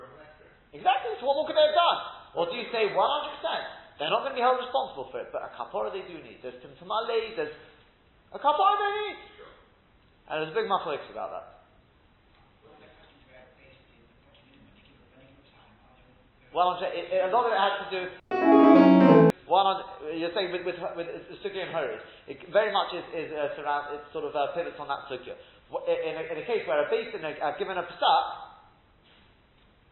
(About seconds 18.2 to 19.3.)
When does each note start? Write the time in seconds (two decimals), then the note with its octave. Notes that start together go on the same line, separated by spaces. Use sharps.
18.31 F#4
18.41 C#4 E4
18.52 G#4
18.59 D#4
18.63 E4
18.75 F#3 C#4
19.00 C4
19.09 E3 A3